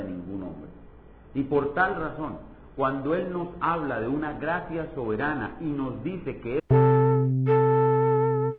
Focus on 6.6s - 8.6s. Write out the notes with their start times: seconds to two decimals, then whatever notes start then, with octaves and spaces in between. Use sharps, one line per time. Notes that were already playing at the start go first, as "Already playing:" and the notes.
6.71 C3 A4
7.47 A4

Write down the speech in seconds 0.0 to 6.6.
ningún hombre. Y por tal razón, cuando Él nos habla de una gracia soberana y nos dice que